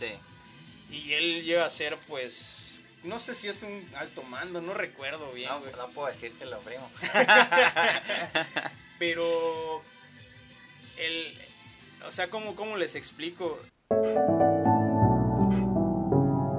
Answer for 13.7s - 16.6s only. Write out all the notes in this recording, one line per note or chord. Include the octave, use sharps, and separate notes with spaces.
A3 C#5 E5
D5 F#5
E3
D5 F#5
A2 F#5 A5
B1
G3
E3
C#3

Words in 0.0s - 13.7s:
Sí. Y él llega a ser, pues, no sé si es un alto mando, no recuerdo bien, No, güey. no puedo decírtelo, primo. Pero, el, o sea, ¿cómo, ¿cómo les explico?